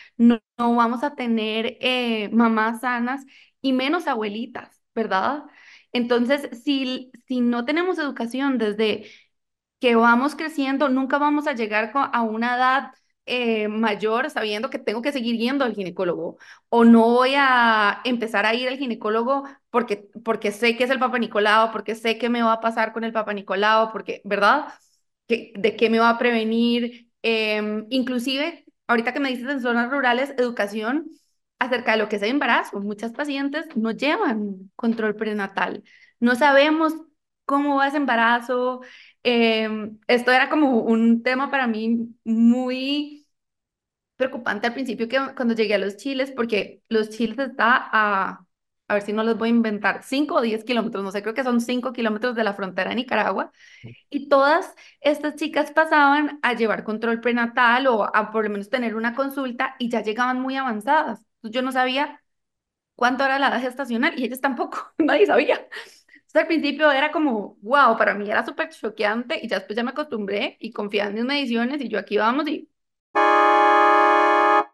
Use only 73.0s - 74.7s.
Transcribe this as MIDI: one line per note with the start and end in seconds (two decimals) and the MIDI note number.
73.16 74.59 63
73.16 74.59 65
73.16 74.59 68
73.16 74.59 74
73.16 74.59 80
73.16 74.59 85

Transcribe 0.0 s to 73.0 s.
no, no vamos a tener eh, mamás sanas y menos abuelitas, ¿verdad? Entonces, si, si no tenemos educación desde que vamos creciendo, nunca vamos a llegar a una edad eh, mayor sabiendo que tengo que seguir yendo al ginecólogo o no voy a empezar a ir al ginecólogo porque, porque sé que es el Papa Nicolau, porque sé que me va a pasar con el Papa Nicolau, porque, ¿verdad? ¿De qué me va a prevenir? Em, inclusive, ahorita que me dices en zonas rurales, educación acerca de lo que es el embarazo. Muchas pacientes no llevan control prenatal. No sabemos cómo va ese embarazo, Em, esto era como un tema para mí muy preocupante al principio que cuando llegué a los chiles, porque los chiles está a, a ver si no los voy a inventar, 5 o 10 kilómetros, no sé, creo que son 5 kilómetros de la frontera de Nicaragua, y todas estas chicas pasaban a llevar control prenatal o a por lo menos tener una consulta y ya llegaban muy avanzadas. Yo no sabía cuánto era la edad gestacional y ellas tampoco, nadie sabía al principio era como, wow, para mí era súper choqueante y ya después ya me acostumbré y confiaba en mis mediciones y yo aquí vamos y